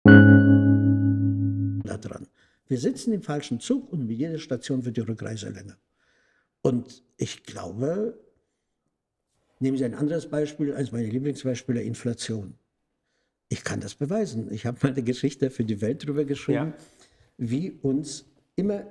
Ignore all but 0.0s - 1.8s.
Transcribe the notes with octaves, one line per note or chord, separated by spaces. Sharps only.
G#2 C#4 F#6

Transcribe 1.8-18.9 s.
daran. Wir sitzen im falschen Zug und mit jeder Station wird die Rückreise länger. Und ich glaube, nehmen Sie ein anderes Beispiel als meine Lieblingsbeispiele, Inflation. Ich kann das beweisen. Ich habe mal eine Geschichte für die Welt darüber geschrieben, ja. wie uns immer